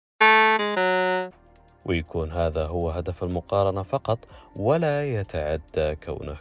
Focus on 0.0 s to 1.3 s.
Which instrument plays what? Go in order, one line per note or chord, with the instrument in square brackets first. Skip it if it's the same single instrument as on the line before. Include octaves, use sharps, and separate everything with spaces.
[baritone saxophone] A3
G#3
F#3